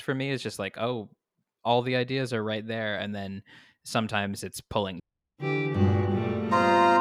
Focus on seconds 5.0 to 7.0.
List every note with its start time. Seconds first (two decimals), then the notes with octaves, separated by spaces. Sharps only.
5.39 D3 E3 G4
5.74 G2 A#2 G#3 F#4
6.10 A#2 G3 A3
6.52 B3 F4 C5 D#5 A#5